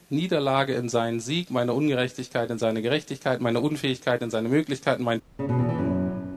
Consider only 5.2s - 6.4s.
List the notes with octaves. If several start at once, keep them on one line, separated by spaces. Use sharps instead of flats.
C#3
B2
E2
E3
F#2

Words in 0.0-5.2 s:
Niederlage in seinen Sieg, meine Ungerechtigkeit in seine Gerechtigkeit, meine Unfähigkeit in seine Möglichkeiten, mein